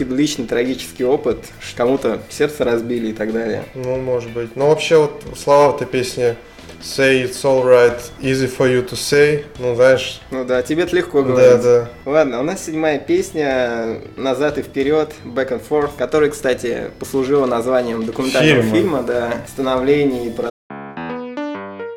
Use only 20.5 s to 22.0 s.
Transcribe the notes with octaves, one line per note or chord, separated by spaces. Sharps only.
C#2
E2
B3
D4
G2
A#4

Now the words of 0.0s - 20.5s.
личный трагический опыт, что кому-то сердце разбили и так далее. ну, может быть. Но вообще вот слова этой песне Say it's alright, easy for you to say. Ну, знаешь, Ну да, тебе-то легко да, говорить. да. Ладно, у нас седьмая песня «Назад и вперед», «Back and Forth», которая, кстати, послужила названием документального Фильма. фильма, да, становление и про